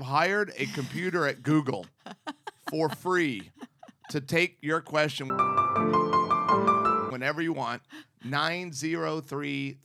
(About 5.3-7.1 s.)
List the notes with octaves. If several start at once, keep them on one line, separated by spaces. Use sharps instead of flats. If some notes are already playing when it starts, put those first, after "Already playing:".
Already playing: C3 G3 E6
D6
D6
D3 F3 A3 D6
C6
C6
D6
A2 G3 C6
D6
E6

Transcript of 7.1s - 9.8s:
whenever you want. 903